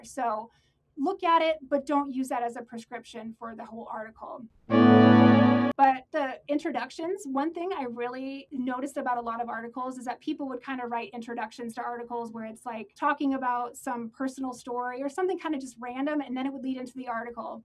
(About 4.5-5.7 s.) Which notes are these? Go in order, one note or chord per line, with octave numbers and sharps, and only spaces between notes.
A2 D3 B3 C#4 D5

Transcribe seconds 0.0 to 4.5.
So look at it, but don't use that as a prescription for the whole article.